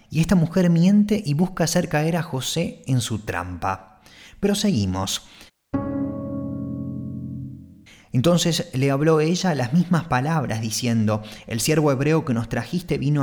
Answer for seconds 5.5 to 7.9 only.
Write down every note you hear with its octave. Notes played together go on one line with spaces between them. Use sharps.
F1 G#2 C#4